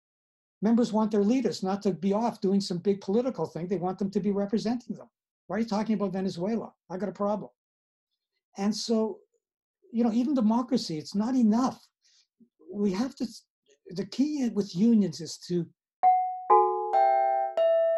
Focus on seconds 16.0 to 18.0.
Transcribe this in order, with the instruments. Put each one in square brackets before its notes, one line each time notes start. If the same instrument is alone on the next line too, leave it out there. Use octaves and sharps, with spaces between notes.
[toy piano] F#5
F#4 A4 G#5
[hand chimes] E5 G5
E5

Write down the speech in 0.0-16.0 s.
Members want their leaders not to be off doing some big political thing. They want them to be representing them. Why are you talking about Venezuela? I got a problem. And so, you know, even democracy, it's not enough. We have to, the key with unions is to